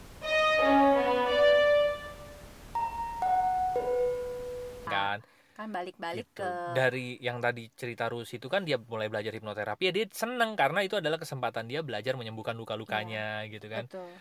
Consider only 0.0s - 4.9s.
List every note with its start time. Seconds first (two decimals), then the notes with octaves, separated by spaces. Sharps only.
0.24 D#5
0.61 C#4
0.95 B3
1.26 D5
2.75 A#5
3.22 F#5
3.76 B4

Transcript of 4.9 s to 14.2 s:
Iya, kan Kan balik-balik gitu. ke dari yang tadi cerita Rusi itu kan dia mulai belajar hipnoterapi ya dia seneng karena itu adalah kesempatan dia belajar menyembuhkan luka-lukanya gitu kan betul.